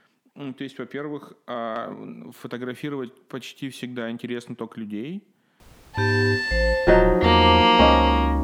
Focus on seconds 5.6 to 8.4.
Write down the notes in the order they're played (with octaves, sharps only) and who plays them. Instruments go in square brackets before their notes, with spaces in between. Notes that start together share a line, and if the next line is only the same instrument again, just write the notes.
[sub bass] G#2 [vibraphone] B3 G4 [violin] A5
[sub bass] A1 [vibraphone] C5
[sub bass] D#1 [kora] F3 F#3 D#4
[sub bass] E2 [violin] A#3 [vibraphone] C5 A5 D6
[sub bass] C#2 [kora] C#4 D#4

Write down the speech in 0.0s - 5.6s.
То есть, во-первых, а, фотографировать почти всегда интересно только людей.